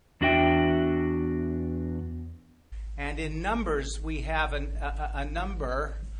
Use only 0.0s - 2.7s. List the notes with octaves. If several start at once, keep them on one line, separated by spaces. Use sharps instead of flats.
E2 D4 F#4 E5 G5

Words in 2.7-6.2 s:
And in Numbers, we have an, a, a, number